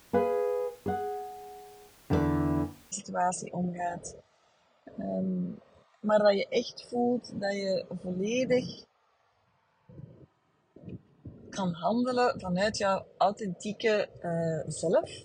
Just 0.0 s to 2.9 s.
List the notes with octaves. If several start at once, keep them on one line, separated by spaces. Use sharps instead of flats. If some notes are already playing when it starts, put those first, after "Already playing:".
G#4 B4 F5 G#5
G#4 F#5
E2 D3 E3 A4 A#4 D5